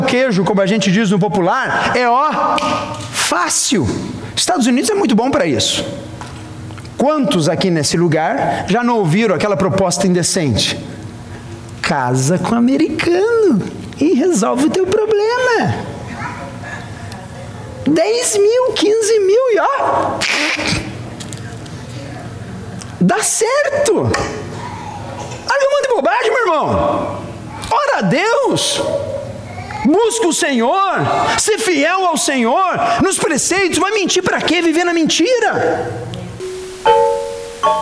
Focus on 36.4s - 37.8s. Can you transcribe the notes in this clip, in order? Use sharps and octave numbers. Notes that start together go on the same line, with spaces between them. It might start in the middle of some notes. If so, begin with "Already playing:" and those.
Already playing: F#4
A#4 C#5 A5
D#5 A5 C#6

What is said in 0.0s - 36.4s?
queijo, como a gente diz no popular, é ó, fácil. Estados Unidos é muito bom para isso. Quantos aqui nesse lugar já não ouviram aquela proposta indecente? Casa com americano e resolve o teu problema. 10 mil, 15 mil e ó. Dá certo. Olha um monte de bobagem, meu irmão. Ora a Deus. Busca o Senhor, ser fiel ao Senhor, nos preceitos, vai mentir para quê? Viver na mentira.